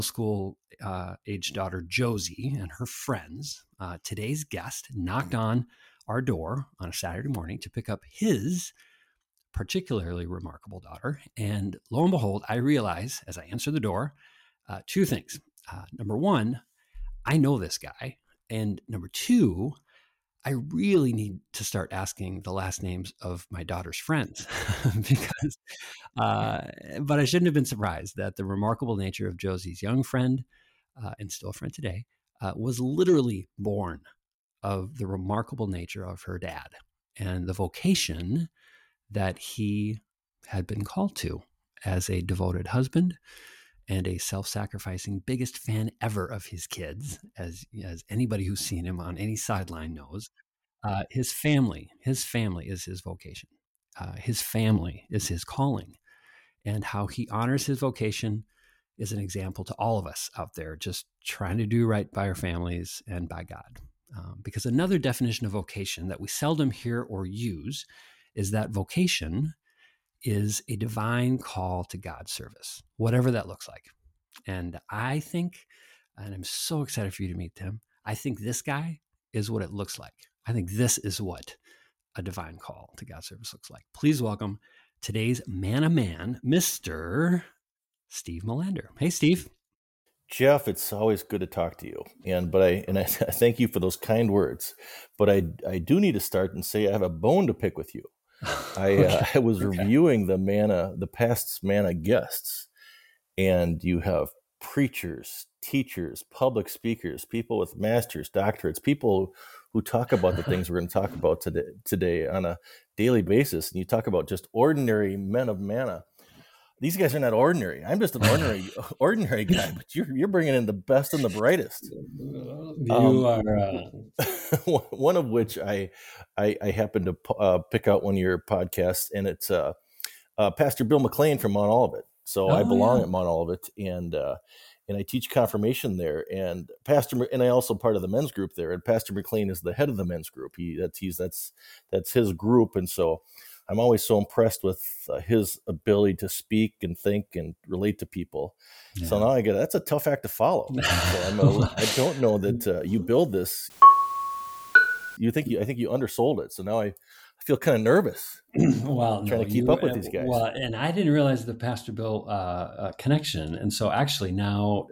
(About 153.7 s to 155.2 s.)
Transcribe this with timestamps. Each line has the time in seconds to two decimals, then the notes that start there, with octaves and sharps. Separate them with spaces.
153.82 C#6
154.75 F#6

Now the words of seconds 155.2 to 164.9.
You think you, I think you undersold it. So now I, I feel kind of nervous. well, trying no, to keep you, up with these guys. Well, and I didn't realize the Pastor Bill uh, uh, connection, and so actually now